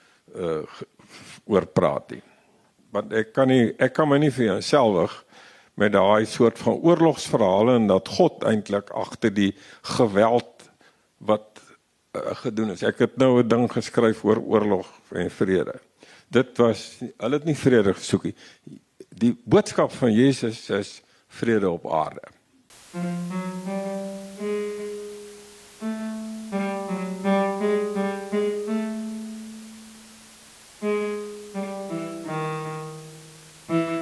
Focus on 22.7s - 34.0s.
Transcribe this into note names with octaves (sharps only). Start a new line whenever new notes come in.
F3
F#3
G3
G#3
A3
G3
F#3
G3
G#3
G3
G#3
A3
G#3
G3
E3
D#3
E3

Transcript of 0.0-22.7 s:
uh oor praat nie. Want ek kan nie ek kan my nie vir jouselfig met daai soort van oorlogsverhale en dat God eintlik agter die geweld wat uh, gedoen is. Ek het nou 'n ding geskryf oor oorlog en vrede. Dit was hulle het nie vrede gesoek nie. Die boodskap van Jesus is vrede op aarde.